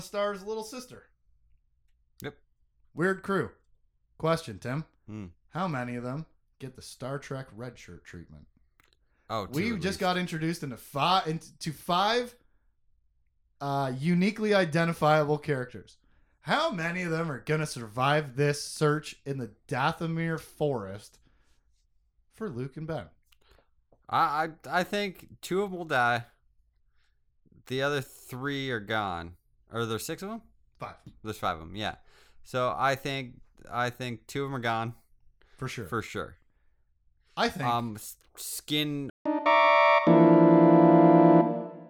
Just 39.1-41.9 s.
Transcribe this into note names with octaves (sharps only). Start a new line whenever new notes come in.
D4 D#4
D5 E5 A#5 C#6 D6
E3 F3 A#3 D4 E4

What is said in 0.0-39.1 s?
Star's little sister. Yep. Weird crew. Question, Tim. Hmm. How many of them get the Star Trek red shirt treatment? Oh, two we just least. got introduced into five into five uh, uniquely identifiable characters. How many of them are gonna survive this search in the Dathomir forest for Luke and Ben? I, I I think two of them will die. The other three are gone. Are there six of them? Five There's five of them. Yeah. So I think I think two of them are gone for sure. for sure. I think. Um, skin